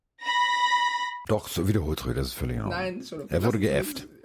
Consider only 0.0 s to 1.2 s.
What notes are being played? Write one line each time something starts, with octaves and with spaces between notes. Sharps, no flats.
B5 A#6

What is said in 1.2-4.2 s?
Doch, so wiederholt ruhig, das ist völlig normal. Nein, schon okay. Er wurde geäfft.